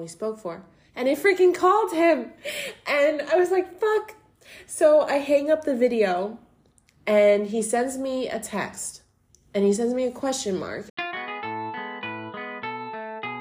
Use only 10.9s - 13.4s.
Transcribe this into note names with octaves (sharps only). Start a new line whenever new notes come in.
F4
G#3 B3 F#4
G#4
A2 A4
G#3 B3
A2 B4
G#3 B3
B2 A4
A3
B2 G#4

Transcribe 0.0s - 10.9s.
we spoke for. And it freaking called him. And I was like, fuck, so I hang up the video and he sends me a text and he sends me a question mark.